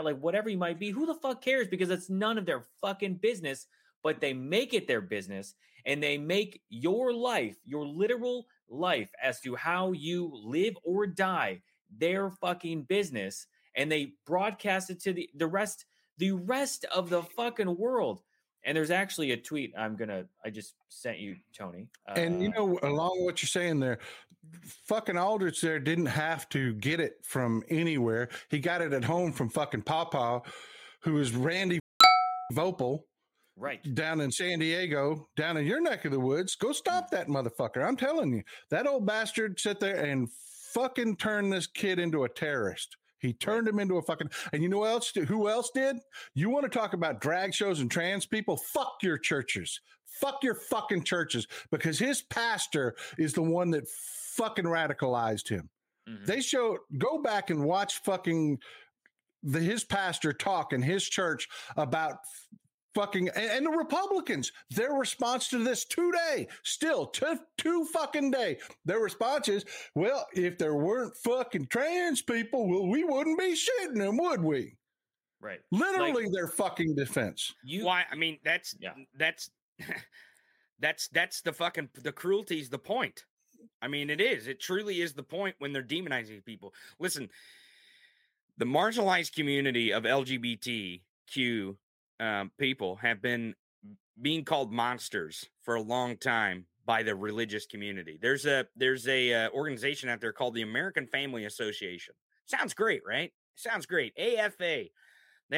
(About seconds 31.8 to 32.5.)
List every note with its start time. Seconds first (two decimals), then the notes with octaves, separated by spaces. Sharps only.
32.00 F#5 E6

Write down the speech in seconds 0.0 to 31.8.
like whatever you might be who the fuck cares? Because it's none of their fucking business but they make it their business and they make your life your literal life as to how you live or die their fucking business and they broadcast it to the the rest the rest of the fucking world and there's actually a tweet i'm gonna i just sent you tony And you Uh, know, along with what you're saying there, fucking Aldrich there didn't have to get it from anywhere. He got it at home from fucking Papa, who is Randy